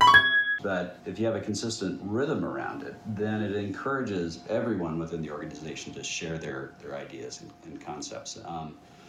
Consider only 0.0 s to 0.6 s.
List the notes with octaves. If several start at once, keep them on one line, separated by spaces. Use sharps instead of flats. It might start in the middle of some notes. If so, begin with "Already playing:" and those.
B5
C#6
G#6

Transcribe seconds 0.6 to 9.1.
But if you have a consistent rhythm around it, then it encourages everyone within the organization to share their their ideas and, and concepts. Um,